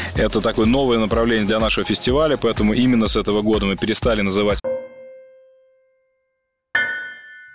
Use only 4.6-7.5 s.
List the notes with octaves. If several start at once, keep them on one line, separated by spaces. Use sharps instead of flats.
C5
F#6 A6 C7 G7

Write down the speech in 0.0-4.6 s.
это такое новое направление для нашего фестиваля, поэтому именно с этого года мы перестали называть